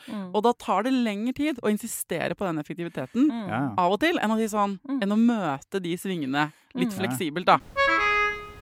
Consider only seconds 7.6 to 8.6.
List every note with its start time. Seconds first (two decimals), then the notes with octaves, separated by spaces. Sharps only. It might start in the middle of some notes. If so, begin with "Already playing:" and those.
7.77 C#5
7.88 E4
7.98 G#4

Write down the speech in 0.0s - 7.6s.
Mm. Og da tar det lengre tid å insistere på den effektiviteten Mm. Av og til enn å, si sånn, Mm. enn å møte de svingene litt Mm. fleksibelt, da.